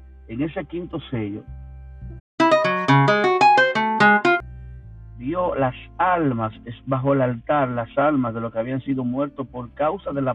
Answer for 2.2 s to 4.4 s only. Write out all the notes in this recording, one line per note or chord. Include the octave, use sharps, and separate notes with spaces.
E4
D#5
F#3
C#3
G#3
F#4
G#5
C5
A3
G#3
F4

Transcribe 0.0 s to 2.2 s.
en ese quinto sello,